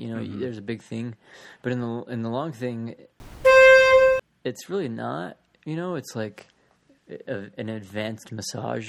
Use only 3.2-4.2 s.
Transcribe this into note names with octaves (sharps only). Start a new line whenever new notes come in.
C5